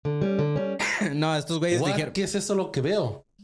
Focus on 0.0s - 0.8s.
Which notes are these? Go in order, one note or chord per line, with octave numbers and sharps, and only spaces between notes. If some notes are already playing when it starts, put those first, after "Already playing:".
D3
G3 C#4
D3
G3 C#4